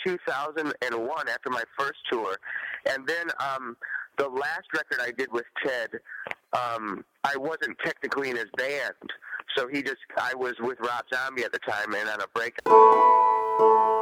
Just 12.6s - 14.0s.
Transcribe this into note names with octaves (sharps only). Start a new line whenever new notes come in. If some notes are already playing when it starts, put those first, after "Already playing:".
A3 B4
B5
A3